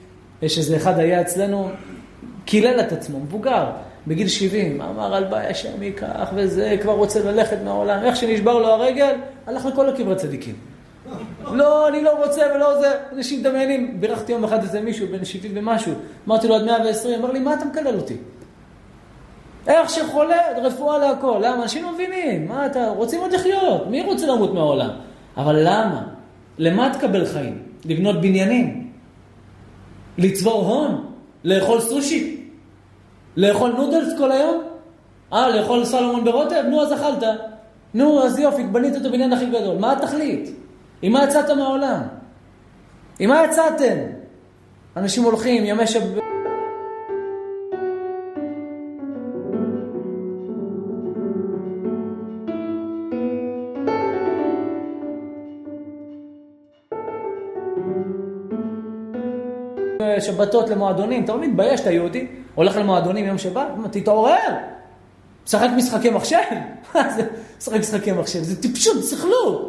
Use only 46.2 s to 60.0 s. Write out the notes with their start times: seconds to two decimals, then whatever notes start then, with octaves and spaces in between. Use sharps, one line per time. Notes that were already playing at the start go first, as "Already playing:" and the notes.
Already playing: A4
46.29 G4
46.45 A4
47.09 G4
47.72 F#4
48.36 D4
48.99 C#4
49.15 B3
49.34 F#3
49.44 G3
49.53 A3
49.62 B3
49.94 F#3
50.48 A3
50.57 G3
50.73 F#3
50.89 A3
51.05 F#3
51.15 A3
51.21 G3
51.53 F#3
51.84 A3
52.47 E4
53.11 B3
53.75 C#4
53.87 A4
54.00 G4
54.13 F#4
54.26 E4
54.38 D4
55.01 D4
55.65 D4
56.92 A4
57.08 A4
57.24 G4
57.55 F#4
57.77 F#3
57.87 G3
58.51 A3
59.14 B3
59.77 G4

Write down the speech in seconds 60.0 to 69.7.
שבתות למועדונים, אתה לא מתבייש, אתה יהודי? הולך למועדונים יום שבת? תתעורר! משחק משחקי מחשב? מה זה משחק משחקי מחשב? זה טיפשות, סכלו!